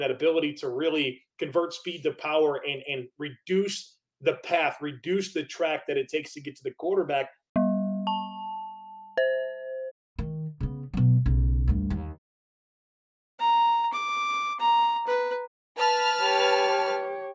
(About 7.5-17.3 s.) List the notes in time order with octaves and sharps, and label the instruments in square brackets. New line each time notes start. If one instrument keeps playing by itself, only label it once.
[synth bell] G3
A5
C5
[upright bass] D#3
C#3 B3
B2 F#3
B1 C#3
D2 G2
D#2
[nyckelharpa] A#5
D6
A#5
B4
[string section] B4 A5 F6
[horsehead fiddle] G4 C#5